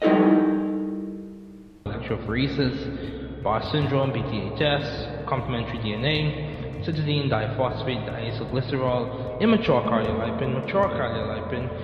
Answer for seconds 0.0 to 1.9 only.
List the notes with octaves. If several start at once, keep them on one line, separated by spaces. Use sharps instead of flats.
G3 D#4 E4 A4 A#4 D#5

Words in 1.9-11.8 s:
electrophoresis, Barr syndrome, BTHS, complementary DNA, cytidine diphosphate, diacylglycerol, immature cardiolipin, mature cardiolipin,